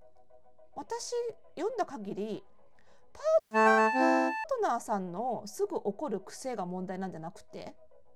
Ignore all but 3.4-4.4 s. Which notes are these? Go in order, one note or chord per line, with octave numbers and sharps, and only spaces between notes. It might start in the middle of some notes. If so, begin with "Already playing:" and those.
A3 A5
G5
A5
C4
E4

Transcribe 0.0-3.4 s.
私読んだ限りパー